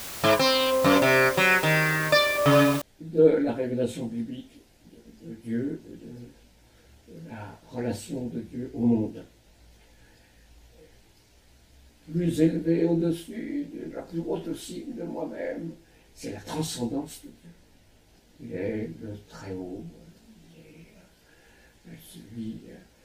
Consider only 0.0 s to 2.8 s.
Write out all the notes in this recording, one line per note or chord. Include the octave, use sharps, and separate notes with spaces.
G#2
C4
F#2
C3
F#3
D#3
D5
C#3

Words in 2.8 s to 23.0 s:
de la révélation biblique de, Dieu, de, de la relation de Dieu au monde plus élevé au-dessus de la plus haute cime de moi-même, c'est la transcendance de Dieu. Il est le très haut, il est euh, celui